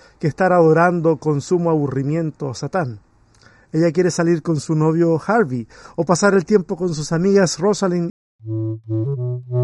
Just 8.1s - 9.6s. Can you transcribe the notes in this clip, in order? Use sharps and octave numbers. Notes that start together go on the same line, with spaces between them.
A2
A2
C#3
B2
B2